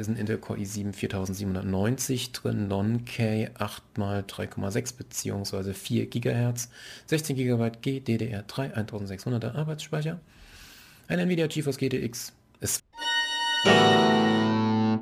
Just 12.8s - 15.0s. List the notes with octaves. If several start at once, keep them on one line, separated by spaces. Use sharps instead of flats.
A#5 F#6 A#6
A2 D3 E3 G3 B3 F#4 A#4